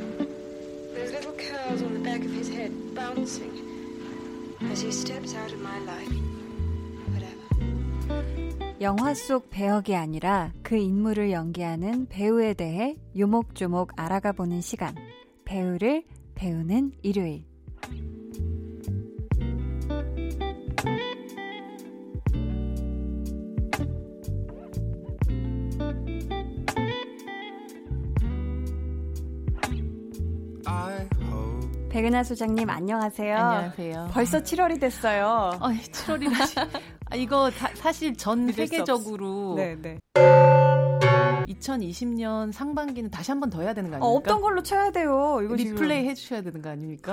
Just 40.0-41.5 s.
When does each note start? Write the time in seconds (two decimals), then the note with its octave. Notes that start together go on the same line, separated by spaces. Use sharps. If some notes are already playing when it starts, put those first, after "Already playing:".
40.16 C#3 D4 F#4 C5
41.01 B2 C#4